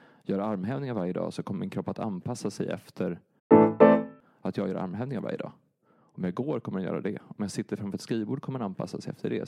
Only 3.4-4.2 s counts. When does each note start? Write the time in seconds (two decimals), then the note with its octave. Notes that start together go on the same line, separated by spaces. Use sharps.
3.51 A2 E3 A3 D4 A4
3.80 E3 A3 C4 A4 D5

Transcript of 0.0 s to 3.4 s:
gör armhävningar varje dag så kommer min kropp att anpassa sig efter